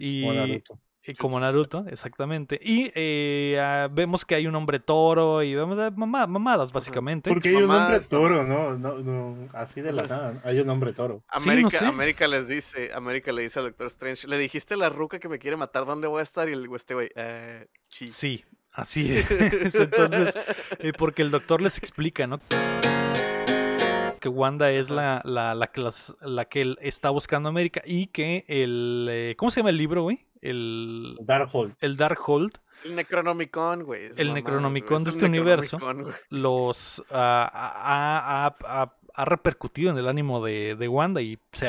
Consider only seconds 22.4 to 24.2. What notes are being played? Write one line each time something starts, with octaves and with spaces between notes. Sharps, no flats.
F#2 C#3 F3 A#3 C#4
F#2 C#3 F3 A#3 C#4
D#3 G#3 C4 F#4
D#3 G#3 C4 F#4
G#2 F#3 A#3 F4 A#4